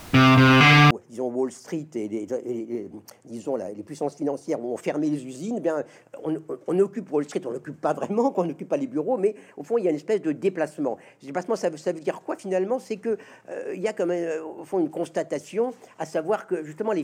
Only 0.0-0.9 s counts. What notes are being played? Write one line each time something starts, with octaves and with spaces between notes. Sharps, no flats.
C3
C3
D3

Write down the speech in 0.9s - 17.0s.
disons Wall Street et, disons les puissances financières ont fermé les usines, eh bien on, occupe Wall Street, on n'occupe pas vraiment, qu'on n'occupe pas les bureaux, mais au fond il y a une espèce de déplacement. Ce déplacement, ça, ça veut dire quoi finalement C'est que euh, y a quand même euh, au fond une constatation, à savoir que justement les